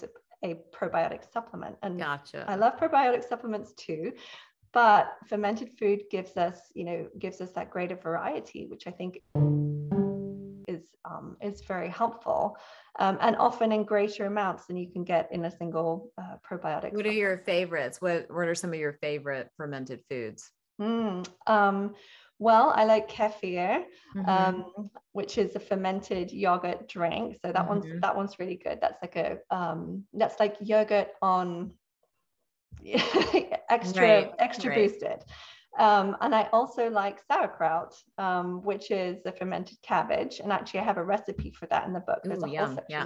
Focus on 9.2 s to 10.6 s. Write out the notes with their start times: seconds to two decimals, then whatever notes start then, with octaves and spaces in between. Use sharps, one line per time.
9.35 D3
9.92 G3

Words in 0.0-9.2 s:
a, a probiotic supplement. And gotcha. I love probiotic supplements too, but fermented food gives us you know gives us that greater variety which i think